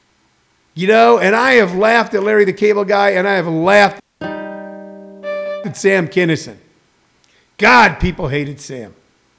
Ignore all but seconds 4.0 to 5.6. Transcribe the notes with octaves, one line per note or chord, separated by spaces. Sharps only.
G3 D#4
D5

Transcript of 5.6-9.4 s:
at Sam Kinison. God, people hated Sam.